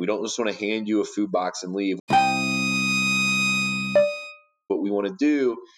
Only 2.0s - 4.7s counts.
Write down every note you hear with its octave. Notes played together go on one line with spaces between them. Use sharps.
C2 G5 D#6
D5